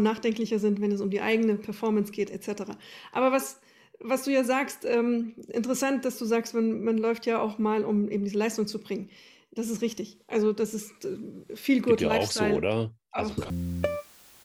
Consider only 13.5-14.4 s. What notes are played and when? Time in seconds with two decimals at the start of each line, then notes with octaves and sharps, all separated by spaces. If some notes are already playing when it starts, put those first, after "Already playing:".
Already playing: F2 F3
13.84 D5